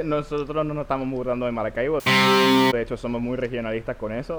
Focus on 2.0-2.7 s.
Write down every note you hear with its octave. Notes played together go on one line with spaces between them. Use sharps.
C3 G3
G4
C4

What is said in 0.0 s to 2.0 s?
Nosotros no nos estamos mudando de Maracaibo.